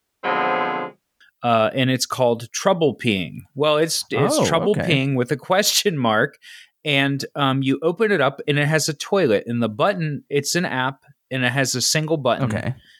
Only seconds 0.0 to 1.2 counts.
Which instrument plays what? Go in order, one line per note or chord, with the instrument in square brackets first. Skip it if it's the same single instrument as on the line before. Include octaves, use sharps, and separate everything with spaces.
[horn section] B2 D3 F3 F#3 G#3 C4